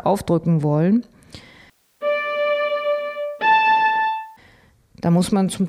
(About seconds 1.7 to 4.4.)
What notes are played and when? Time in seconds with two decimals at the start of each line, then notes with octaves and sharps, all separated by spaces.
2.03 D5
3.43 A5